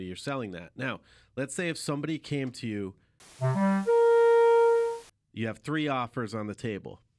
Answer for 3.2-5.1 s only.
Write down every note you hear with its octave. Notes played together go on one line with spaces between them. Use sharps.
C3
G3
A#4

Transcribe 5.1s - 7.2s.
you have three offers on the table,